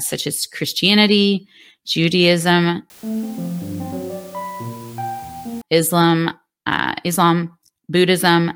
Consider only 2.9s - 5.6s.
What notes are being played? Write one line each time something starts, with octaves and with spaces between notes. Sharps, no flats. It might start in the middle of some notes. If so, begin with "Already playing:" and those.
A3
C4
F3
G2
C4
F#3
D5
B5
A#2
G5
E2
A#3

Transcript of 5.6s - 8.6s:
islam uh, islam buddhism